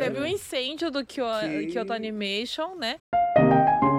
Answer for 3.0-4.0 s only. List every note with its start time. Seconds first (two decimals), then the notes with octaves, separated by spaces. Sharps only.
3.13 F5
3.36 C3 D#3 A#3 D#5
3.51 G5
3.67 G#5
3.82 C#3 C6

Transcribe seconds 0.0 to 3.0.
Teve um incêndio do Kyo, Que- Kyoto Animation, né?